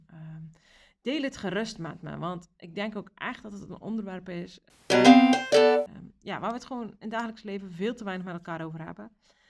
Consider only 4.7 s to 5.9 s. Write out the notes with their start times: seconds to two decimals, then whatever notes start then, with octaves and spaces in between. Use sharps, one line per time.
4.90 B2 F#3 G3
5.05 B3 C4 F5 G5
5.33 C5
5.52 B3 A4 D5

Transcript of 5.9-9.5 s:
um, ja, waar we het gewoon in dagelijks leven veel te weinig met elkaar over hebben.